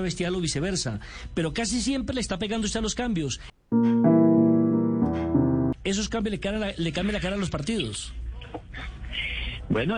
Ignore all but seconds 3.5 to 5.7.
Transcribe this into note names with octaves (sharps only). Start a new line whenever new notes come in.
A#2 A#3
E3 G3 A#3 E4
A#2
G3 A#3
E2
C3 D#3